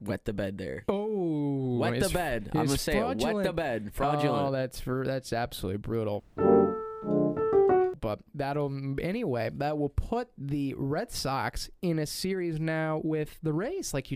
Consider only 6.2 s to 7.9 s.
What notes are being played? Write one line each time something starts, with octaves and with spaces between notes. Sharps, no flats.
F#2 D3 G3 A#3 A4
D3 F3 G#3
A4
G4
F#4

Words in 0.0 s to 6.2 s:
wet the bed there. Oh, Wet the bed. I'm gonna say it. Wet the bed. Fraudulent. Oh, that's for that's absolutely brutal.